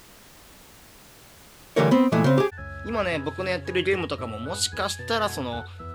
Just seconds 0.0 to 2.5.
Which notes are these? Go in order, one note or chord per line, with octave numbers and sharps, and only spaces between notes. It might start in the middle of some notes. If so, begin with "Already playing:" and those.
D3 E3 G3 A3 A#4 C#5
B3 C4
A#2 E3 G#3 A3 G#4
C#3 C4
G4 G#4